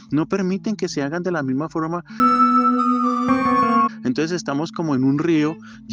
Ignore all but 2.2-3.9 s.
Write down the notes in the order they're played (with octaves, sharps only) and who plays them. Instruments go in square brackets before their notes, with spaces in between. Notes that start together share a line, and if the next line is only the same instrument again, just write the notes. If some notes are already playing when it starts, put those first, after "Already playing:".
Already playing: [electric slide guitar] B3 [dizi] E6
[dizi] D#6
D6
[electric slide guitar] C4 [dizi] C#6
[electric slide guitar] B3
A#3